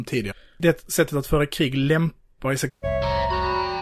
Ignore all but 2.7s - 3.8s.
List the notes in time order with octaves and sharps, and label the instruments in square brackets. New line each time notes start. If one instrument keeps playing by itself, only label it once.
[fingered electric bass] F1 C2 [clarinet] C#5 [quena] E5
[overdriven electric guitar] C5 E5 [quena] A#5
[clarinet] F#4 [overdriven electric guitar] G5 B5